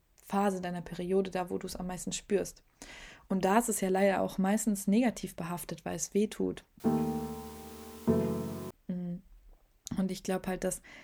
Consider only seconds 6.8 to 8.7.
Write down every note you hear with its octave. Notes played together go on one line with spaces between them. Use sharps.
D#2 D#3 A3 A4
F#2 C#3 E3 A3 A4